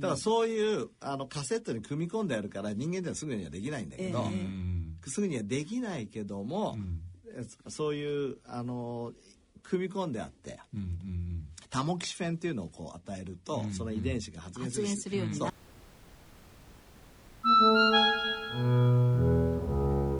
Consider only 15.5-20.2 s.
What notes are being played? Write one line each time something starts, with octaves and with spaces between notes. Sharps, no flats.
A#3 E6
A3
F6
G#5
B2
E2
C#2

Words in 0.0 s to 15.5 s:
だからそういうあのカセットに組み込んであるから人間ではすぐにはできないんだけど、あうん。すぐにはできないけども、えそういうあの組み込んであって。うんうんタモキシフェンっていうのをこう与えると、その遺伝子が発現するするようになる。